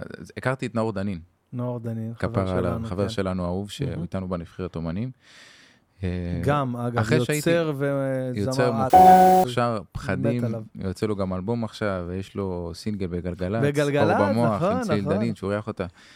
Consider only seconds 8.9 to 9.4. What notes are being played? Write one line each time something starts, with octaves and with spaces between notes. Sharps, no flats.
F#3 F#5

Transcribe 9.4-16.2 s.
מוכשר, פחדים. יוצא לו גם אלבום עכשיו, ויש לו סינגל בגלגלצ, בגלגלצ, אור במוח, נכון, עם ציל נכון. דנין, שאורח אותה,